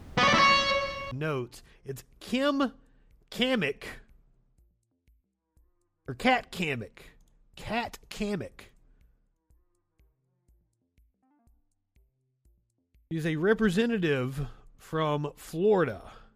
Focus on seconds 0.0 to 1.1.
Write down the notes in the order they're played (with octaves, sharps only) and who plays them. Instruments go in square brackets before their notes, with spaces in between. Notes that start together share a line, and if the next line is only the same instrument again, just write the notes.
[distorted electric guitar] B3
C#5
D5
E4
C#5